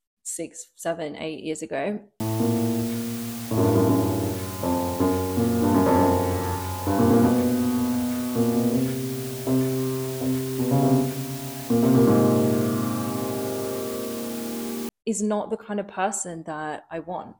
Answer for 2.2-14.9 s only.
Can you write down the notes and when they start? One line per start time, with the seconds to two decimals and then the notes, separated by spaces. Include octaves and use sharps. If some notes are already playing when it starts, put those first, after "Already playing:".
Already playing: A2
2.40 A#2
3.51 A2
3.58 F#2
3.63 G2
3.75 F#2
3.89 F#2
4.63 F2
5.00 F#2
5.37 A#2
5.62 G2
5.74 F#2
5.86 F2
5.99 F#2
6.87 G2
6.99 A#2
7.10 A#2
7.23 B2
8.36 A#2
8.54 B2
8.72 C3
9.47 C3
10.21 C3
10.59 B2
10.71 C#3
10.83 C3
11.70 A#2
11.83 C3
11.95 A#2
12.07 G#2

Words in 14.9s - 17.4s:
is not the kind of person that I want.